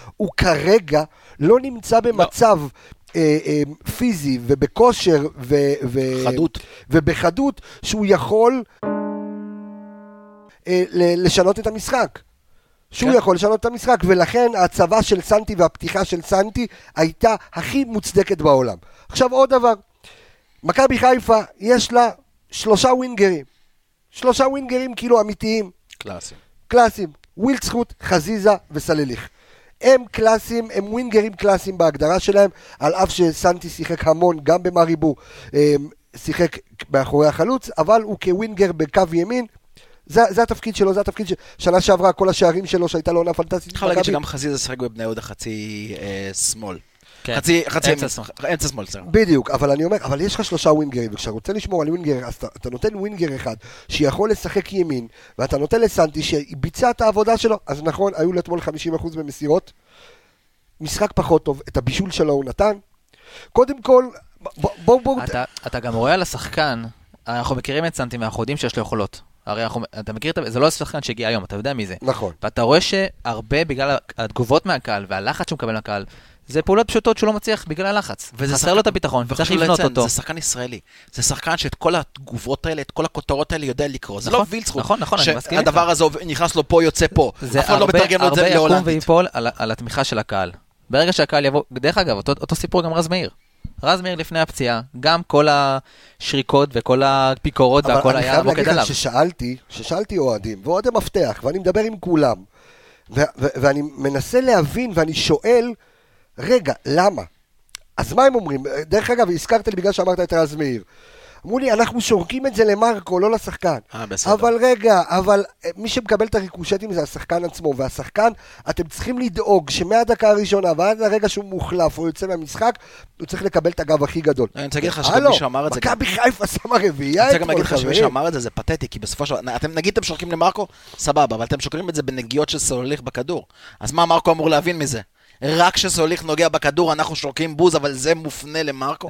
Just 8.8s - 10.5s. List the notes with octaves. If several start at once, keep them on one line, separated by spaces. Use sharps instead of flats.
G#3 D4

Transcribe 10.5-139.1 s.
אה, לשנות את המשחק. שהוא כן. יכול לשנות את המשחק, ולכן ההצבה של סנטי והפתיחה של סנטי הייתה הכי מוצדקת בעולם. עכשיו עוד דבר, מכבי חיפה יש לה שלושה ווינגרים. שלושה ווינגרים כאילו אמיתיים, קלאסי. קלאסיים. ווילדסחוט, חזיזה וסלליך. הם קלאסיים, הם ווינגרים קלאסיים בהגדרה שלהם, על אף שסנטי שיחק המון גם במריבור, אה, שיחק מאחורי החלוץ, אבל הוא כווינגר בקו ימין, זה, זה התפקיד שלו, זה התפקיד ששנה שעברה כל השערים שלו שהייתה לו עונה פנטסטית. אני חייב להגיד. שגם חזיזה שיחק בבני יהודה חצי אה, שמאל. כן. חצי, חצי אמצע. שמאל. אמצע שמאל, סליחה. בדיוק, אבל אני אומר, אבל יש לך שלושה ווינגרים, וכשאתה רוצה לשמור על ווינגר, אז אתה, אתה נותן ווינגר אחד שיכול לשחק ימין, ואתה נותן לסנטי שביצע את העבודה שלו, אז נכון, היו לו אתמול 50% במסירות, משחק פחות טוב, את הבישול שלו הוא נתן. קודם כל, בואו בוא, בוא, אתה, אתה גם רואה על השחקן, אנחנו מכירים את סנטי ואנחנו יודעים שיש לו יכולות. הרי אנחנו, אתה מכיר, את זה לא השחקן שהגיע היום, אתה יודע מי זה. נכון. ואתה רואה שהרבה בגלל התגובות מהקהל והלחץ שהוא מקבל מהקהל, זה פעולות פשוטות שהוא לא מצליח בגלל הלחץ. וזה חסר שחקן- לו את הביטחון, צריך לבנות לציין, אותו. זה שחקן ישראלי. זה שחקן שאת כל התגובות האלה, את כל הכותרות האלה יודע לקרוא. זה לא נכון, וילצחוט. נכון, נכון, אני מסכים איתך. שהדבר הזה נכנס לו פה, יוצא פה. זה אף אחד לא הרבה, מתרגם לו את זה הרבה יקום להולנדית. ויפול על, על התמיכה של הקהל. ברגע שהקהל יבוא, דרך אגב, אותו, אותו סיפור גם רז מאיר. רז מאיר לפני הפציעה, גם כל השריקות וכל הביקורות אבל והכל אני היה חייב להגיד מוקד עליו. לך ששאלתי, ששאלתי אוהדים, ואוהדי מפתח, ואני מדבר עם כולם, ו- ו- ואני מנסה להבין, ואני שואל, רגע, למה? אז מה הם אומרים? דרך אגב, הזכרת לי בגלל שאמרת את רז מאיר. אמרו לי, אנחנו שורקים את זה למרקו, לא לשחקן. אה, בסדר. אבל רגע, אבל אה, מי שמקבל את הריקושטים זה השחקן עצמו, והשחקן, אתם צריכים לדאוג שמהדקה הראשונה ועד הרגע שהוא מוחלף או יוצא מהמשחק, הוא צריך לקבל את הגב הכי גדול. אני רוצה להגיד לך שגם הלו, מי שאמר את זה מכבי חיפה שמה רביעייה אני רוצה גם אתמול, להגיד לך שמי. שאמר את זה, זה פתטי, כי בסופו של דבר, אתם נגיד אתם שורקים למרקו, סבבה, אבל אתם שוקרים את זה בנגיעות של סולליך בכדור. אז מה מרקו אמור להבין מזה? רק כשסולליך נוגע בכדור אנחנו שורקים בוז, אבל זה מופנה למרקו?